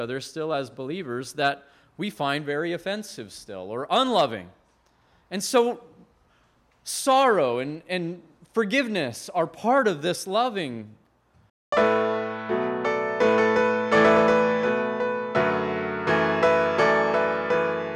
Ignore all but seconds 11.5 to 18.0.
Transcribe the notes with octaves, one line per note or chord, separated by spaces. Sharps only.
D5
A2 A3 B4 E5
B2 F#3 A3
A4 D5
A2 A3 B4
A4
B4
A2 E3 A3 A4 D5
B4 E5
B4
B4
B2 A3 B4
B4
F#2 D3 F#3 A3 B4 E5
F#2 E3 A3
B4 E5
F#2 E3 A3 A4 D5
B4 E5
F#2 E3 A3 B4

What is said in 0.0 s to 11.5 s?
other still as believers that we find very offensive still or unloving. And so, sorrow and, and forgiveness are part of this loving